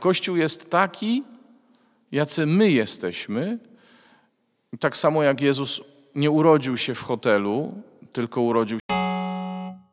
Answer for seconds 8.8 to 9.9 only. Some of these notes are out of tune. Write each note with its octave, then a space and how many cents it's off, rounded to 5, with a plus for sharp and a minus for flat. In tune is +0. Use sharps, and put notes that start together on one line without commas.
F#3 +0 G#4 +0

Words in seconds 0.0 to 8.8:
Kościół jest taki, jacy my jesteśmy. Tak samo jak Jezus nie urodził się w hotelu, tylko urodził